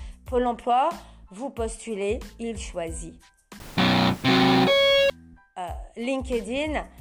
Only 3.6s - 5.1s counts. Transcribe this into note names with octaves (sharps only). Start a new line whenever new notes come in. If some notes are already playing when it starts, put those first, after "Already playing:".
F#2 B2
C3 F#3
C#5